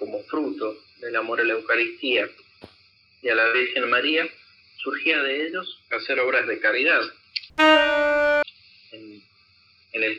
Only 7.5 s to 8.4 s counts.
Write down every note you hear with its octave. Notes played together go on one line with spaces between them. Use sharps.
D#4
D4